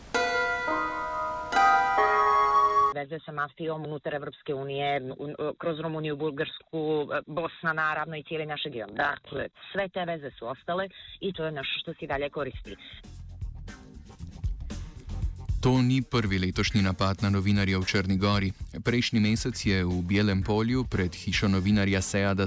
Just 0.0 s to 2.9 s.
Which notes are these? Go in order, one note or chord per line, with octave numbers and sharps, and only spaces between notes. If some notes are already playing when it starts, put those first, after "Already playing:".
B4 F5
D#4 C6
B4 F5 G5 D#6
G#4 D#5 C#6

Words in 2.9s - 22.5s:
veze sa mafijom unutar Evropske unije, e, kroz Rumuniju, Bulgarsku, Bosna naravno i cijeli naš region. Dakle, sve te veze su ostale и тоа е нешто што се и дале користи. To ni prvi letošnji napad na novinarja v Črni Gori. Prejšnji mesec je v Bielem polju pred hišo novinarja Sejada